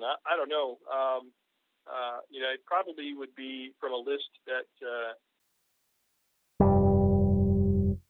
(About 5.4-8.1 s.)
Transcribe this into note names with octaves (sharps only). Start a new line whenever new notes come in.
F1 G2 G3